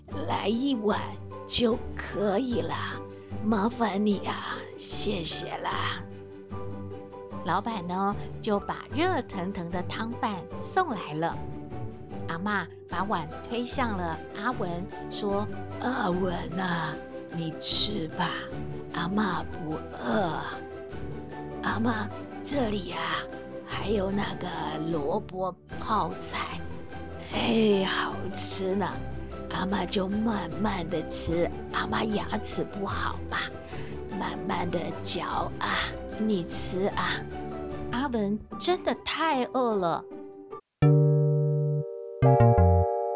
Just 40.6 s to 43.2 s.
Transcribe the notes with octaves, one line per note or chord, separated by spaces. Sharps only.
D3 G4 A#4 D5
C3 G4 A#4 D5 F5 G#5
A#2
F2